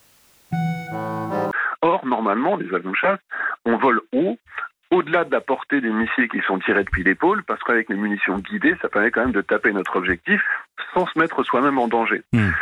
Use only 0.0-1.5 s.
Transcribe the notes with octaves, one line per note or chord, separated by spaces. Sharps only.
E3 F#5
A2
G#2 G3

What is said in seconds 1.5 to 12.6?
Or, normalement, les avions de chasse, on vole haut, au-delà de la portée des missiles qui sont tirés depuis l'épaule, parce qu'avec les munitions guidées, ça permet quand même de taper notre objectif sans se mettre soi-même en danger. Hmm.